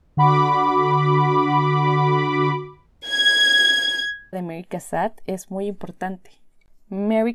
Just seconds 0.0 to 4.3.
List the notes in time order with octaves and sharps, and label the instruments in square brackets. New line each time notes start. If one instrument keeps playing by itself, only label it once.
[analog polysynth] D3 F#4 B5 D6
[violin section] G#6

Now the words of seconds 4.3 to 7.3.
de Mary Cassatt es muy importante. Mary